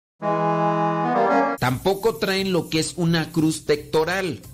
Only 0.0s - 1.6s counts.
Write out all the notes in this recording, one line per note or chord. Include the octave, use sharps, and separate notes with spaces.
E3 G#3
B3
G3 A#3
A#3 C#4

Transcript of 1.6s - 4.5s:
Tampoco traen lo que es una cruz pectoral.